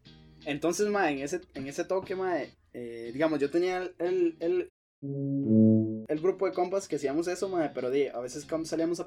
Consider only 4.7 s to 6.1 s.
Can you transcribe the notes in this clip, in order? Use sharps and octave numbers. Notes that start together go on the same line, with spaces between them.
C#3
A2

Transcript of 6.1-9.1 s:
el grupo de compas que hacíamos eso, mae, pero di, a veces cuando salíamos a